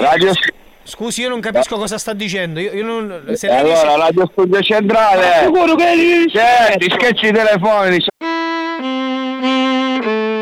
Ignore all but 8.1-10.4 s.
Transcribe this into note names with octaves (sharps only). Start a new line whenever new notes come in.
E4
C4
C4
A3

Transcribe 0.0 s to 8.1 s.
Radio, Scusi, io non capisco cosa sta dicendo. Io, io non. Se E lei allora, dice- radio studio centrale. Sicuro che devi- Senti, sketch telefonici.